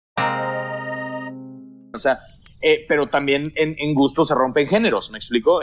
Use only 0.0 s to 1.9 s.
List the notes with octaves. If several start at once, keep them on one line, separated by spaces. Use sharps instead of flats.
C3 G#3 A#3 C4 A#4 D#5 A#5